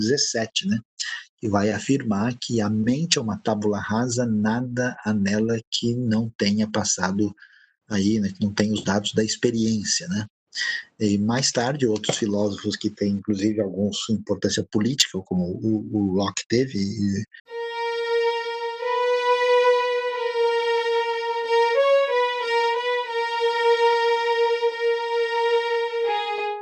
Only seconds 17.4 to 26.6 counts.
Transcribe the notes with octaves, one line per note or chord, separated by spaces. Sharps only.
A#4
B4
A#4
A#4
C#5
B4
A#4
B4
A#4
A#4
G#4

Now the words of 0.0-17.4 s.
XVII, né? Que vai afirmar que a mente é uma tábula rasa, nada há nela que não tenha passado aí, né, que não tenha os dados da experiência, né? E mais tarde, outros filósofos que têm, inclusive, alguns importância política, como o, o Locke teve,